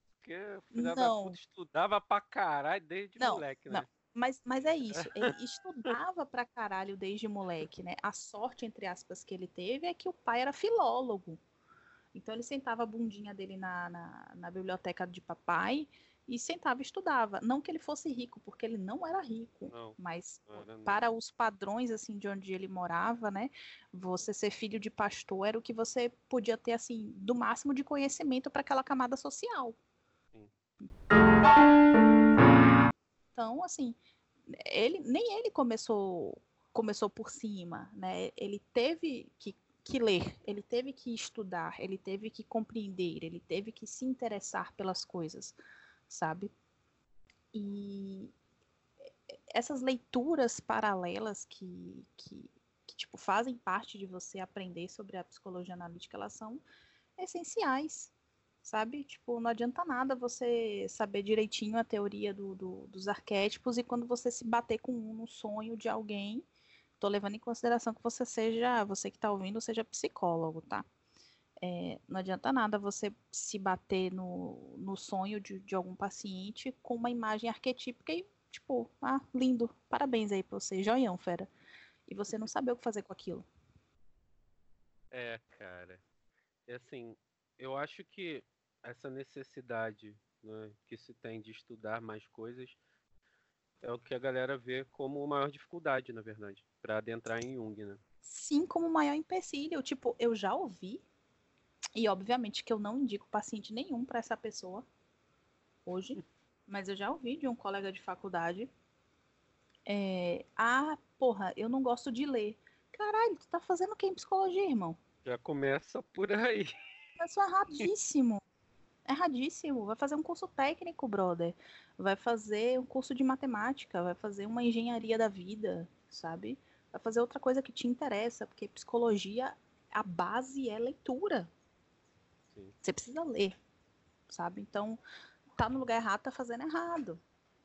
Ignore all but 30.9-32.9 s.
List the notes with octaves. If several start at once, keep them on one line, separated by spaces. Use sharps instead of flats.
C2 F2 A3 G#4 F6 A#6
D#5 G#5 A5 C#6 F6
D4 G#5
A3 D4 A#4
F2 A#2 C#3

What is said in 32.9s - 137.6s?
Então, assim, ele nem ele começou começou por cima, né? Ele teve que que ler, ele teve que estudar, ele teve que compreender, ele teve que se interessar pelas coisas, sabe? E essas leituras paralelas que, que, que, tipo, fazem parte de você aprender sobre a psicologia analítica, elas são essenciais, sabe? Tipo, não adianta nada você saber direitinho a teoria do, do, dos arquétipos e quando você se bater com um no sonho de alguém, tô levando em consideração que você seja, você que está ouvindo, seja psicólogo, tá? É, não adianta nada você se bater no, no sonho de, de algum paciente com uma imagem arquetípica e, tipo, ah, lindo, parabéns aí pra você, joião, fera. E você não saber o que fazer com aquilo. É, cara. É assim, eu acho que essa necessidade né, que se tem de estudar mais coisas é o que a galera vê como maior dificuldade, na verdade, para adentrar em Jung, né? Sim, como maior empecilho. Tipo, eu já ouvi e obviamente que eu não indico paciente nenhum para essa pessoa hoje, mas eu já ouvi de um colega de faculdade. É, ah, porra, eu não gosto de ler. Caralho, tu tá fazendo o que em psicologia, irmão? Já começa por aí. Isso é erradíssimo. Vai fazer um curso técnico, brother. Vai fazer um curso de matemática. Vai fazer uma engenharia da vida, sabe? Vai fazer outra coisa que te interessa, porque psicologia, a base é leitura. Sim. Você precisa ler, sabe? Então, tá no lugar errado, tá fazendo errado.